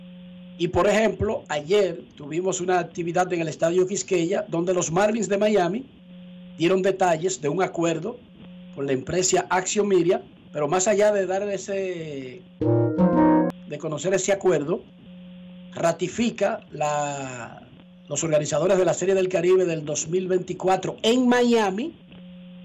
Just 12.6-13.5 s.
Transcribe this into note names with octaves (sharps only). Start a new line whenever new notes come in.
A#2 D#4 A#4 B4
F3 F#3 F4 C5
B3 D#4 C#5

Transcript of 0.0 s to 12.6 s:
Y por ejemplo, ayer tuvimos una actividad en el Estadio Quisqueya donde los Marlins de Miami dieron detalles de un acuerdo con la empresa Action Media, pero más allá de dar ese,